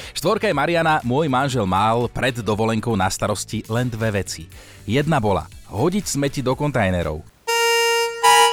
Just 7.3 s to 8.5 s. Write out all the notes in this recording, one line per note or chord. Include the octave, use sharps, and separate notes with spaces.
A#4
A#4 G#5 B5